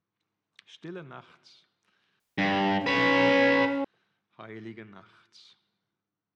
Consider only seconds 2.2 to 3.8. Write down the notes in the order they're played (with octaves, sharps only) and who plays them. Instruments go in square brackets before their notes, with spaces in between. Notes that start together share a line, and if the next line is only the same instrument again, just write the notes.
[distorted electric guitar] G2
[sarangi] C#4 [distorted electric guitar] B4 C#5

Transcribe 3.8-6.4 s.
heilige Nacht.